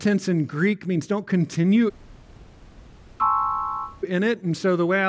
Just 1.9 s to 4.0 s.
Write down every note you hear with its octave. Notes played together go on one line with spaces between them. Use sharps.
G#5 A5 C6 C#6 E6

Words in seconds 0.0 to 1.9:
tense in Greek means don't continue